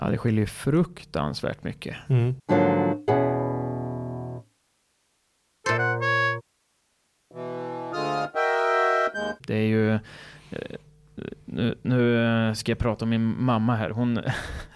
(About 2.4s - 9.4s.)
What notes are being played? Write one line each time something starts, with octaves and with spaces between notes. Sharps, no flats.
G#2 D3 F3 F#3 A#3 F4
E2 B2 C#4 E4 G#4 F#5
A#2 A4 C5
F#5
C#5
B2 E3
D2 D3 G#3 F4 D#6 F6
F#4 A#4 D#5 E5 G5
D#2 G#3 G6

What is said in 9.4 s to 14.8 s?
Det är ju... Nu, nu eh, ska jag prata om min mamma här. Hon,